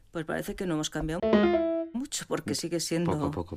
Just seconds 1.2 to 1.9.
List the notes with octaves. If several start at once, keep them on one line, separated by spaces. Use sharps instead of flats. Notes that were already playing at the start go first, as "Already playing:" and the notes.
A3
G#3
F4
E4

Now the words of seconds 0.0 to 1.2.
pues parece que no hemos cambiado